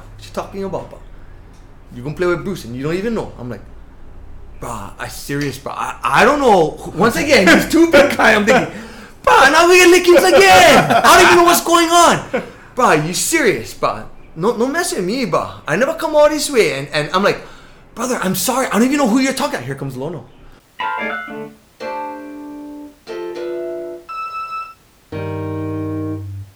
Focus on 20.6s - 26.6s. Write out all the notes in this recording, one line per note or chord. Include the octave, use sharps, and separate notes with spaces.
A#4 C5 A5 B5
A3 D#4 G#4 D5 F5
F5 E6 F#6
D3 A3 D4
A3 D4 G4 C5 D5 A5
F3 G4 A4 D#5
D3 F3 B4 E5
E6
G2 D#3 G3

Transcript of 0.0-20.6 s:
What you talking about, bro? You gonna play with Bruce and you don't even know? I'm like, bro, I serious, bro. I, I don't know. Once again, he's too big guy. I'm thinking, bro, now we get lickings again. I don't even know what's going on. Bro, you serious, bro? No, no mess with me, bro. I never come all this way. And, and I'm like, brother, I'm sorry. I don't even know who you're talking. Here comes Lono.